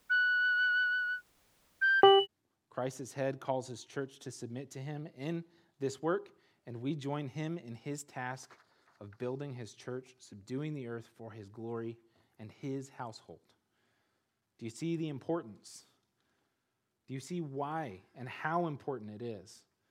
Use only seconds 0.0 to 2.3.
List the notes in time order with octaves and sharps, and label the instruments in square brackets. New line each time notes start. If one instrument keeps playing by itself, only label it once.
[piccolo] F#6
G6
[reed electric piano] G4 [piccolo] F#7